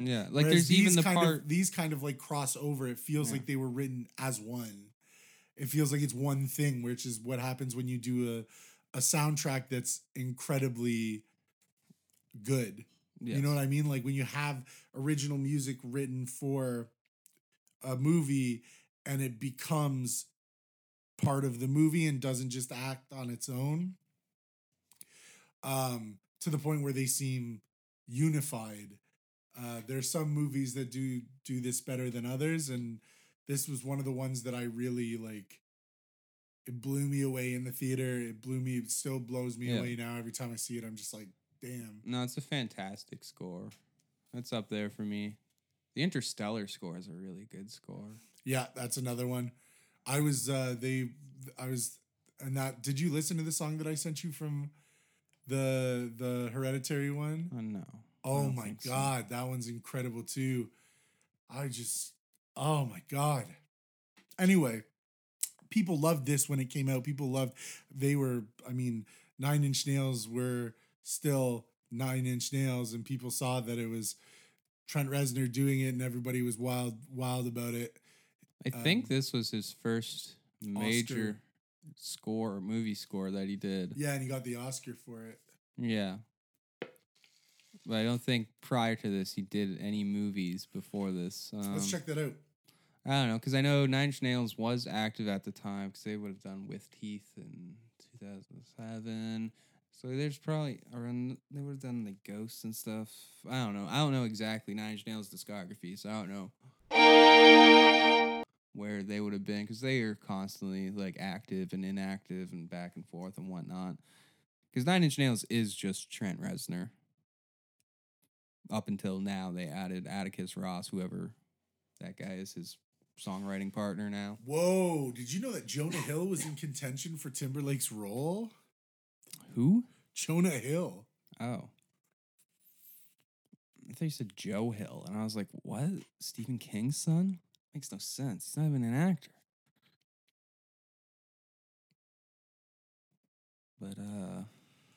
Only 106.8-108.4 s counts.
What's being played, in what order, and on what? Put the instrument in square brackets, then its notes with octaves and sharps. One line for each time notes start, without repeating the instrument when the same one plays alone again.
[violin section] A#3 D#4 G5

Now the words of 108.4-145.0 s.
where they would have been because they are constantly like active and inactive and back and forth and whatnot. Because Nine Inch Nails is just Trent Reznor. Up until now, they added Atticus Ross, whoever that guy is, his songwriting partner now. Whoa, did you know that Jonah Hill was in contention for Timberlake's role? Who? Jonah Hill. Oh. I thought you said Joe Hill, and I was like, what? Stephen King's son? Makes no sense. He's not even an actor. But uh